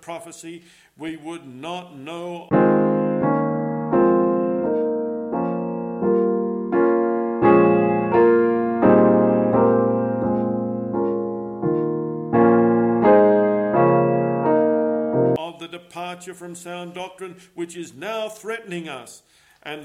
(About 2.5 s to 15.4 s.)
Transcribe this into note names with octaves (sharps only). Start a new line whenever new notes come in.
D#3 G#3 C4 F4
D#3 A#3 C#4
F3 G#3 C4 F4 A#4
A#3 D#4 A#4
F3 A#3 C#4 F4 A#4
G3 A#3 F4 A#4
A#3 C#4 F4
A#2 F3 G#3 C#4 G#4
A#3 F4 A#4
A#2 G3 C4 D#4 G#4
A#2 G#3 C4 G4 A#4
A#2 G#3 C4
G#3 C#4 F4 A#4
D#3 A#3 F4
A#2 F3 A#3 C#4 F4
G#3 D#4 G#4 C5
C#3 F3 A#3 C#4
A#3 D#4 A#4
C3 F3 A#3 D#4 A#4